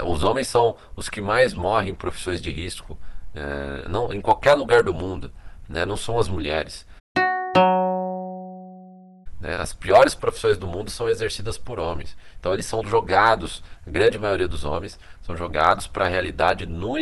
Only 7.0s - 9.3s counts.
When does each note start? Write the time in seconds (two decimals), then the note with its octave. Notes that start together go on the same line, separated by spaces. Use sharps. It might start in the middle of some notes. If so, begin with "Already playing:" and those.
7.16 F#4
7.55 F#3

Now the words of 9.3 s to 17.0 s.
Né? As piores profissões do mundo são exercidas por homens. Então eles são jogados, a grande maioria dos homens, são jogados para a realidade nua